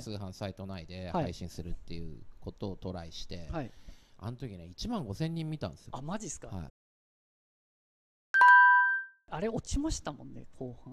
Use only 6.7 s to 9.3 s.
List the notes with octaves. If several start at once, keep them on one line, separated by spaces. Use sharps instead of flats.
G6
B5
G6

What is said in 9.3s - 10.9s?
あれ落ちましたもんね後半。